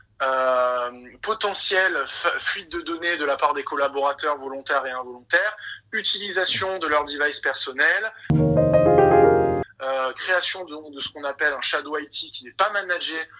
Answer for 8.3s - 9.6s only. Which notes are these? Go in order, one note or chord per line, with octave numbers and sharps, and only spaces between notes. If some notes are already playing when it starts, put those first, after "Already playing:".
Already playing: F1 D#2 D#3 A#3
A#4 C#5
C5 D#5
C5 D#5
F4 G#4
G4
F4 G#4
G4 A#4